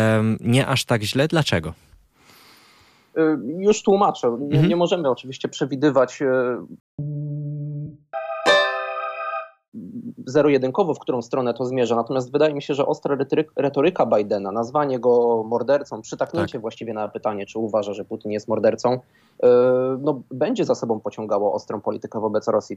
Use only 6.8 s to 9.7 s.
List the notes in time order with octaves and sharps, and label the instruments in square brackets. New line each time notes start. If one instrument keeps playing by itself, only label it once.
[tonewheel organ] D3
E5 G5 D#6
[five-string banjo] G4 C5 D5